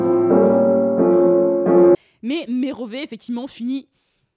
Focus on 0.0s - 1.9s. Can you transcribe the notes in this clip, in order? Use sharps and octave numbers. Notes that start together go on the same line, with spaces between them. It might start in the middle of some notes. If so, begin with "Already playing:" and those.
Already playing: A2 F3 C4
G3 A#3 C#4
F3 A3 C#4
F3 A3 C#4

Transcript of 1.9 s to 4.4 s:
Mais Mérové, effectivement, finit.